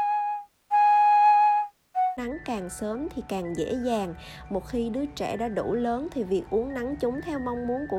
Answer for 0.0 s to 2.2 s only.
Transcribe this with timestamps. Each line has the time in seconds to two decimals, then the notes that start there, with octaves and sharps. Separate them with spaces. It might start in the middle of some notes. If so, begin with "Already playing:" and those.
Already playing: G#5
0.71 G#5
1.95 F#5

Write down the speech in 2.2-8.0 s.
nắng càng sớm thì càng dễ dàng một khi đứa trẻ đã đủ lớn thì việc uống nắng chúng theo mong muốn của